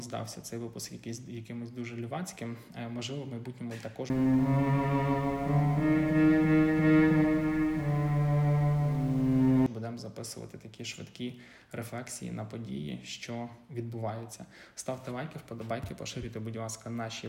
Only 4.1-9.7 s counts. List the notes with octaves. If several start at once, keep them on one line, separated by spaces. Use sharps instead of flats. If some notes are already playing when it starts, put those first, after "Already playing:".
Already playing: C3
C#3
D3
D#3
D#3
D#3
D#3
D#3
D3
C3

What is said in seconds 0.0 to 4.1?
здався цей випуск якийсь якимось дуже лівацьким. Е, можливо, в майбутньому також